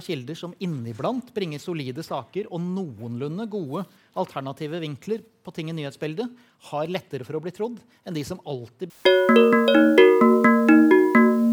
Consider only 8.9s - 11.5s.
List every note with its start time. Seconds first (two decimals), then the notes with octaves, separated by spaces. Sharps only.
9.05 F#4 C#5
9.29 A#3
9.36 A#4
9.53 A#3
9.68 C#5
9.75 D#4
9.98 F#4 A#4
10.21 A#3
10.44 A#3
10.69 D#4
10.91 F#4
11.15 A#3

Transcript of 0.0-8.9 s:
kilder som inniblant bringer solide saker og noenlunde gode alternative vinkler på ting i nyhetsbildet, har lettere for å bli trodd enn de som alltid